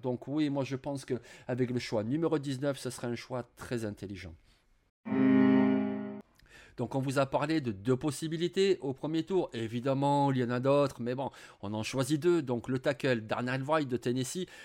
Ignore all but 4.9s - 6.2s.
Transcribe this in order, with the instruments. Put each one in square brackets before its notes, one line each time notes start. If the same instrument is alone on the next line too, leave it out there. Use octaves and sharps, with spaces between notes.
[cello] G#2 C3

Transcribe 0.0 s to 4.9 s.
Donc oui, moi je pense qu'avec le choix numéro 19, ce serait un choix très intelligent.